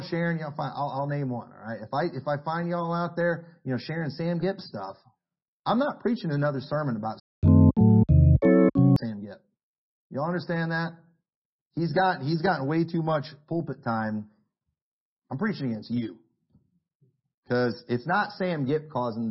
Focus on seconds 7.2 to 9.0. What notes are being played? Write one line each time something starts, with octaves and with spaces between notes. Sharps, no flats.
F#2 D#3 A3 C4
A2 F#3 A3
E2 C3 D#3
F#3 C4 E4 A4 C#5
C3 F#3 C#4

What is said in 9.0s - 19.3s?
Sam Gipp. Y'all understand that? He's got, he's gotten way too much pulpit time. I'm preaching against you. Cause it's not Sam Gipp causing